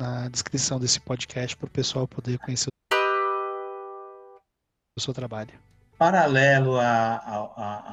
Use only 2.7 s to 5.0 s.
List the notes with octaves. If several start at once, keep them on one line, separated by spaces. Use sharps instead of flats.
G4 B4 D#5 E6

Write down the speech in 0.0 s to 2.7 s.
na descrição desse podcast para o pessoal poder conhecer